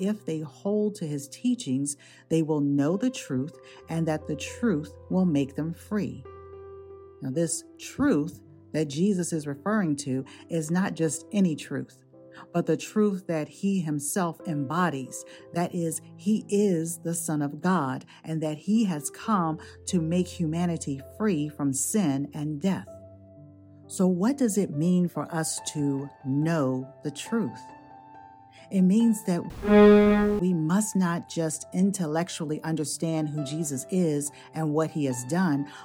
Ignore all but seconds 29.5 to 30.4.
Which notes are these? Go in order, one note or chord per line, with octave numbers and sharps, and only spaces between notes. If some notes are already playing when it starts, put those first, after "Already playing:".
G#3